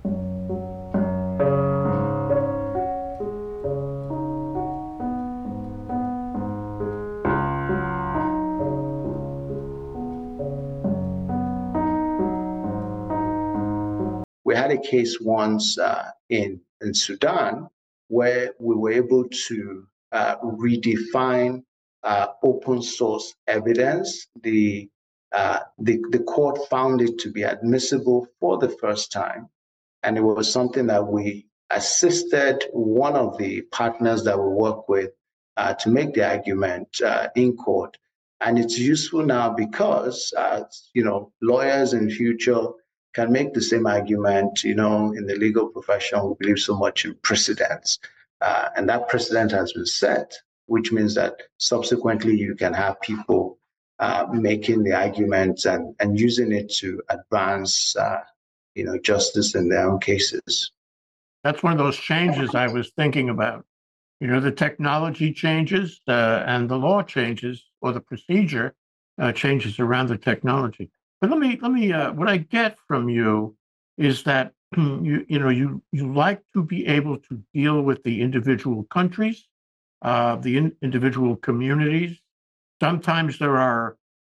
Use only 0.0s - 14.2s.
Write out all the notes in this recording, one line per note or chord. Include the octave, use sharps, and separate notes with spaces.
F#2
F#3
F#2
C#3
G#2
C#4
F#4
G#3
C#3
D#4
F#4
B3
G#2
B3
G#2
G#3
C#2
F#3
D#4
C#3
C#2
G#3
B3
C#3
F#2
B3
D#4
F#3
G#2
D#4
G#2
F#3